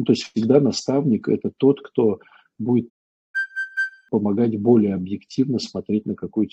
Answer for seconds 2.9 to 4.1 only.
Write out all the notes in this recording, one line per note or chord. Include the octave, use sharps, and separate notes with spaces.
G6
G6
G6